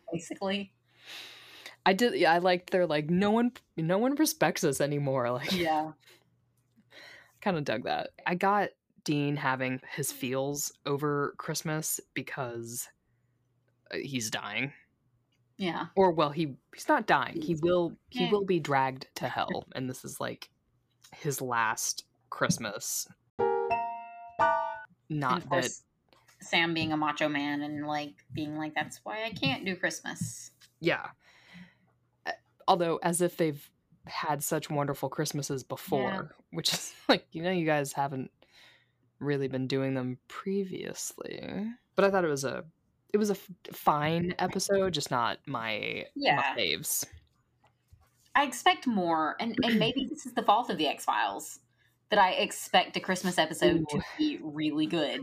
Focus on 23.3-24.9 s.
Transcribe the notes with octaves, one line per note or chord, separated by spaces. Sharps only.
G4 A#4 G#5
F5 A#5 E7
E5 A5 A#5 D6 F#6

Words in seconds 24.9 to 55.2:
Not that Sam being a macho man and like being like, that's why I can't do Christmas. yeah. Uh, Although, as if they've had such wonderful Christmases before, which is like you know you guys haven't really been doing them previously. But I thought it was a it was a f- fine episode, just not my Yeah. my faves. I expect more, and, and maybe this is the fault of the X Files that I expect a Christmas episode Ooh. to be really good.